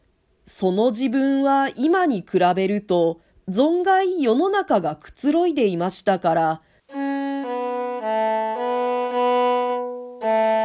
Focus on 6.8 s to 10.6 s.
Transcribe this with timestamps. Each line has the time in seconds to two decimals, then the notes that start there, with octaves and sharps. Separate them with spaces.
6.92 C#4
7.47 B3
8.03 A3
8.58 B3
9.13 B3
10.23 A3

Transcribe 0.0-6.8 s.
その自分は今に比べると存外世の中がくつろいでいましたから、